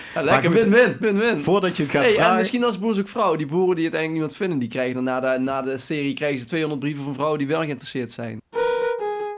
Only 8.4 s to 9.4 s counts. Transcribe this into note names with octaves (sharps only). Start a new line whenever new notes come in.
A#4 B4
G#4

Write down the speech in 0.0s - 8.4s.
lekker, win-win, win-win. Voordat je het gaat Hey, en vragen... misschien als boer zoekt vrouw. Die boeren die het eigenlijk niemand vinden, die krijgen dan na de, na de serie krijgen ze 200 brieven van vrouwen die wel geïnteresseerd zijn.